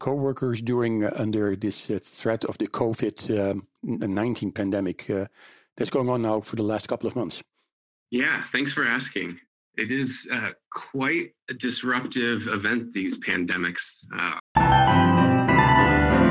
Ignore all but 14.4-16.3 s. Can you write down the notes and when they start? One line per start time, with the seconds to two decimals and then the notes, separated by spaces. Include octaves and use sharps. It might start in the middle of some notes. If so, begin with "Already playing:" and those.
14.56 C2 C3 E3 A5
14.72 G5
14.87 G2 F3 C4 B5
15.17 B2 G3 C4
15.48 D2 C3 E3 B5
15.58 A5
15.69 B5
15.79 D2 C3 G3 B3 D4
16.10 A2 F3 C4